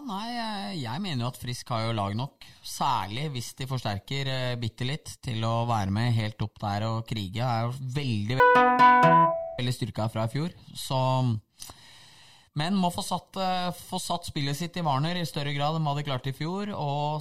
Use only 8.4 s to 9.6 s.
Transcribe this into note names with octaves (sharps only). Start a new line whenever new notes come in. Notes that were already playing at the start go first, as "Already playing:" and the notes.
Already playing: B4
B3
B3
E3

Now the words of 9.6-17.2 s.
veldig styrka fra i fjor. Så Men må få satt, eh, få satt spillet sitt i Warner i større grad enn hva de klarte i fjor. Og